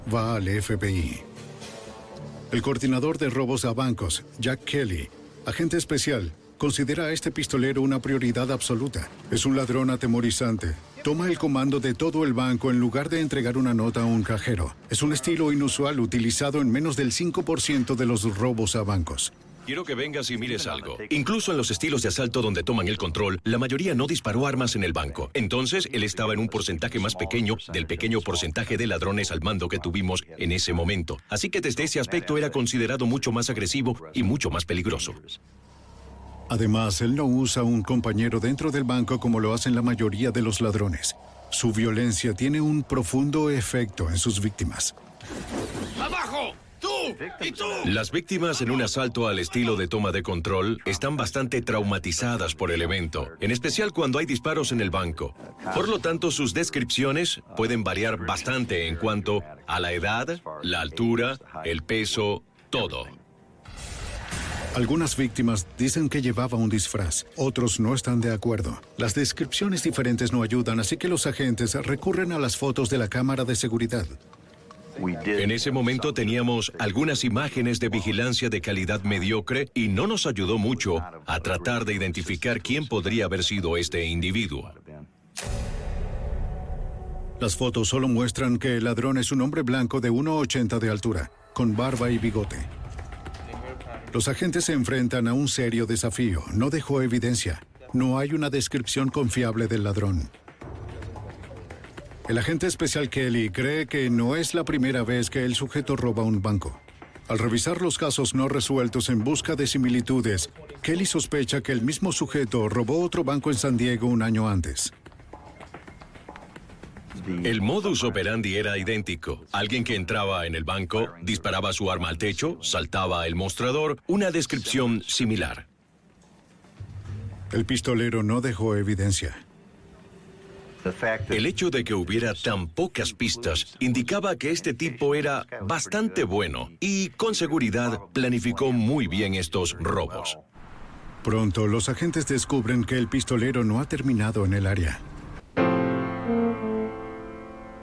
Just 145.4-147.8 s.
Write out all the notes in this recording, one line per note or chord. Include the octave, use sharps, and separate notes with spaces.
A2 C3 F3 C4
A#3
A3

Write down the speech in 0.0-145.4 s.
va al FBI. El coordinador de robos a bancos, Jack Kelly, agente especial, considera a este pistolero una prioridad absoluta. Es un ladrón atemorizante. Toma el comando de todo el banco en lugar de entregar una nota a un cajero. Es un estilo inusual utilizado en menos del 5% de los robos a bancos. Quiero que vengas y mires algo. Incluso en los estilos de asalto donde toman el control, la mayoría no disparó armas en el banco. Entonces, él estaba en un porcentaje más pequeño del pequeño porcentaje de ladrones al mando que tuvimos en ese momento. Así que desde ese aspecto era considerado mucho más agresivo y mucho más peligroso. Además, él no usa un compañero dentro del banco como lo hacen la mayoría de los ladrones. Su violencia tiene un profundo efecto en sus víctimas. ¡Abajo! ¡Tú! ¿Y tú? Las víctimas en un asalto al estilo de toma de control están bastante traumatizadas por el evento, en especial cuando hay disparos en el banco. Por lo tanto, sus descripciones pueden variar bastante en cuanto a la edad, la altura, el peso, todo. Algunas víctimas dicen que llevaba un disfraz, otros no están de acuerdo. Las descripciones diferentes no ayudan, así que los agentes recurren a las fotos de la cámara de seguridad. En ese momento teníamos algunas imágenes de vigilancia de calidad mediocre y no nos ayudó mucho a tratar de identificar quién podría haber sido este individuo. Las fotos solo muestran que el ladrón es un hombre blanco de 1,80 de altura, con barba y bigote. Los agentes se enfrentan a un serio desafío. No dejó evidencia. No hay una descripción confiable del ladrón. El agente especial Kelly cree que no es la primera vez que el sujeto roba un banco. Al revisar los casos no resueltos en busca de similitudes, Kelly sospecha que el mismo sujeto robó otro banco en San Diego un año antes. El modus operandi era idéntico. Alguien que entraba en el banco, disparaba su arma al techo, saltaba el mostrador, una descripción similar. El pistolero no dejó evidencia. El hecho de que hubiera tan pocas pistas indicaba que este tipo era bastante bueno y con seguridad planificó muy bien estos robos. Pronto los agentes descubren que el pistolero no ha terminado en el área.